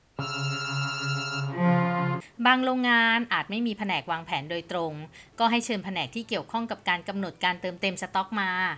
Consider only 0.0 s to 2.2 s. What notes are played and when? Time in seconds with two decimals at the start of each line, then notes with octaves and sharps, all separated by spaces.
0.19 C#3 E6 F6
1.53 F3 F4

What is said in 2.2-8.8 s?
บางโรงงานอาจไม่มีแผนกวางแผนโดยตรงก็ให้เชิญแผนกที่เกี่ยวข้องกับการกำหนดการเติมเต็มสต็อกมา